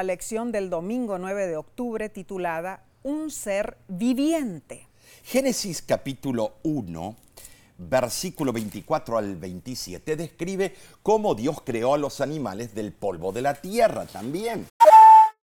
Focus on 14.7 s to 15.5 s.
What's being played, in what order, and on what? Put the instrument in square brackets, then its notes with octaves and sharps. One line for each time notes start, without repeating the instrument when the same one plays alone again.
[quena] A#5
D#5
A5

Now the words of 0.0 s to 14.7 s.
lección del domingo 9 de octubre titulada Un ser viviente. Génesis capítulo 1, versículo 24 al 27, describe cómo Dios creó a los animales del polvo de la tierra también.